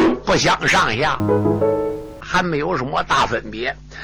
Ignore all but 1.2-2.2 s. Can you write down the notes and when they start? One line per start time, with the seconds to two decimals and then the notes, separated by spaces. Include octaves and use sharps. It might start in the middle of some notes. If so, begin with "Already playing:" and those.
Already playing: G#2
1.28 G#4 B4
1.45 D#3 E4 G#4
1.61 A4 C#5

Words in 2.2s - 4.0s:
还没有什么大分别。